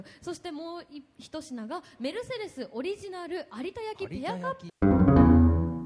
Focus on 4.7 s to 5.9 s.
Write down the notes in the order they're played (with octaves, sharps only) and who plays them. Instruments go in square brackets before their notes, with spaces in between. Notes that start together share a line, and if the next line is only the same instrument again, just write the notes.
[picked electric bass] G2
F2
F#2
C#3
E2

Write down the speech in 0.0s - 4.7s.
よ。そしてもうい一品がメルセデスオリジナル有田焼ペアカッ